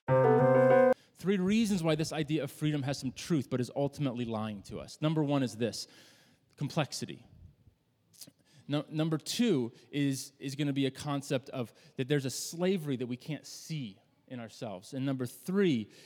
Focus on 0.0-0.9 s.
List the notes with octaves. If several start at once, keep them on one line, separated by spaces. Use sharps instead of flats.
C3 C5
B3 A4
C3 C5
B3
B3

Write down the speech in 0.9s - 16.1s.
Three reasons why this idea of freedom has some truth, but is ultimately lying to us. Number one is this complexity. No, number two is, is going to be a concept of that there's a slavery that we can't see in ourselves. And number three